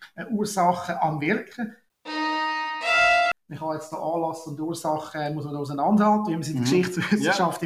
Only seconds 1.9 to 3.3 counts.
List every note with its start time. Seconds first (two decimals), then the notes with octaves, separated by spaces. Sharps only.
2.06 D#4
2.81 E5 F5